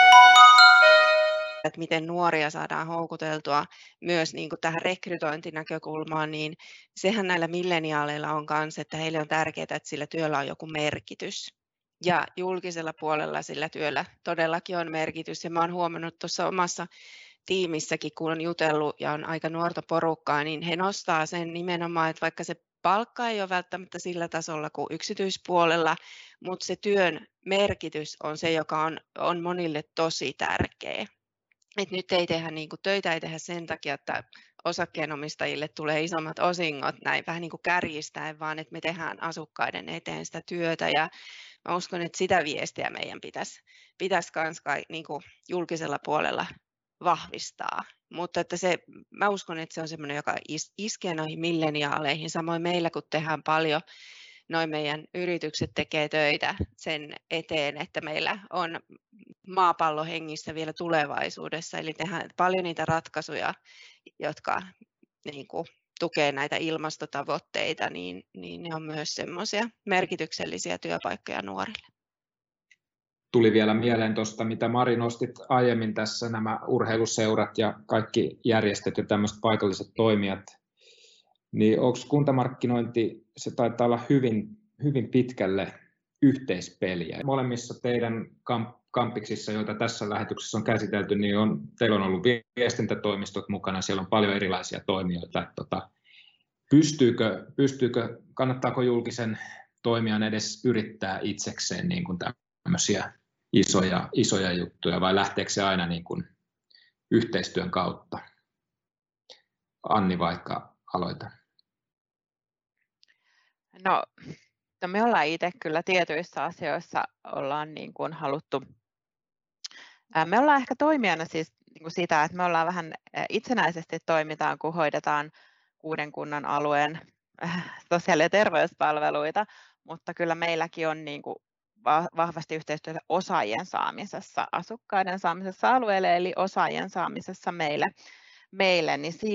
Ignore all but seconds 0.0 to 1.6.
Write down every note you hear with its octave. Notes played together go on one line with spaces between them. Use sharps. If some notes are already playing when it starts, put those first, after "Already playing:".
Already playing: F#5
B5
D#6
F6
D#5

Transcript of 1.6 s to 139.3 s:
että miten nuoria saadaan houkuteltua myös niin kuin tähän rekrytointinäkökulmaan, niin sehän näillä milleniaaleilla on kanssa, että heille on tärkeää, että sillä työllä on joku merkitys. Ja julkisella puolella sillä työllä todellakin on merkitys. Ja mä oon huomannut tuossa omassa tiimissäkin, kun on jutellut ja on aika nuorta porukkaa, niin he nostaa sen nimenomaan, että vaikka se palkka ei ole välttämättä sillä tasolla kuin yksityispuolella, mutta se työn merkitys on se, joka on, on monille tosi tärkeä. Et nyt ei tehdä niin kuin, töitä ei tehdä sen takia, että osakkeenomistajille tulee isommat osingot näin vähän niin kuin kärjistäen, vaan että me tehdään asukkaiden eteen sitä työtä ja mä uskon, että sitä viestiä meidän pitäisi, pitäisi kans niin kuin julkisella puolella vahvistaa. Mutta että se, mä uskon, että se on semmoinen, joka is, iskee noihin milleniaaleihin. Samoin meillä, kun tehdään paljon, noin meidän yritykset tekee töitä sen eteen, että meillä on maapallo hengissä vielä tulevaisuudessa. Eli tehdään paljon niitä ratkaisuja, jotka niin kuin, tukee näitä ilmastotavoitteita, niin, niin ne on myös semmoisia merkityksellisiä työpaikkoja nuorille tuli vielä mieleen tuosta, mitä Mari nostit aiemmin tässä, nämä urheiluseurat ja kaikki järjestöt ja tämmöiset paikalliset toimijat, niin onko kuntamarkkinointi, se taitaa olla hyvin, hyvin pitkälle yhteispeliä. Molemmissa teidän kamp- kampiksissa, joita tässä lähetyksessä on käsitelty, niin on, teillä on ollut viestintätoimistot mukana, siellä on paljon erilaisia toimijoita. Tota, pystyykö, pystyykö, kannattaako julkisen toimijan edes yrittää itsekseen niin kuin tämmöisiä isoja, isoja juttuja vai lähteekö se aina niin kuin yhteistyön kautta? Anni vaikka aloita. No, no me ollaan itse kyllä tietyissä asioissa ollaan niin kuin haluttu, me ollaan ehkä toimijana siis niin kuin sitä, että me ollaan vähän itsenäisesti toimitaan, kun hoidetaan kuuden kunnan alueen sosiaali- ja terveyspalveluita, mutta kyllä meilläkin on niin kuin vahvasti yhteistyötä osaajien saamisessa, asukkaiden saamisessa alueelle, eli osaajien saamisessa meille, meille niin